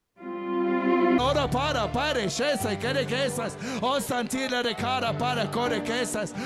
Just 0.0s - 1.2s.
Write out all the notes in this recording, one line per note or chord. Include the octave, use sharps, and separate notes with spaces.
G3 C4 F4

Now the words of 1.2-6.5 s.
أورا بارا باري شيسا كري كيسس. أو سانتيلا ريكارا بارا كوري كيسس.